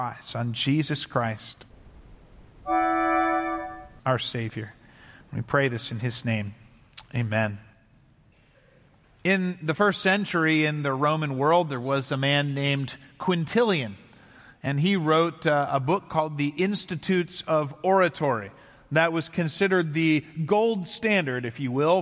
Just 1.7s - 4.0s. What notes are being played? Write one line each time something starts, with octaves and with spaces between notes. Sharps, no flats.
E4 D5 F#5 D6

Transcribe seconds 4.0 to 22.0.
our Savior. We pray this in his name. Amen. In the first century in the Roman world, there was a man named Quintilian and he wrote uh, a book called The Institutes of Oratory. That was considered the gold standard, if you will,